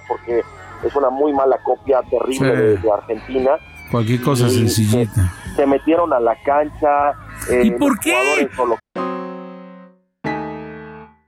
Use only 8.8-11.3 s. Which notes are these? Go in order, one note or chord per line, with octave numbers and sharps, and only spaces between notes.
F#3 C4 C#5 C6 D#6
D#2 A3 D#4 G#5 B6